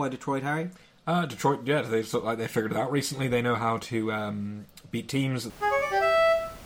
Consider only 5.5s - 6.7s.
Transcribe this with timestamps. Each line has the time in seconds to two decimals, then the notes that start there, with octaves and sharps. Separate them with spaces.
5.62 G#4
5.72 C#5
5.81 D5
5.91 G4
6.01 E5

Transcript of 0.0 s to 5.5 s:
Why Detroit, Harry? Uh, Detroit, yeah, they sort of like they figured it out recently. They know how to um, beat teams.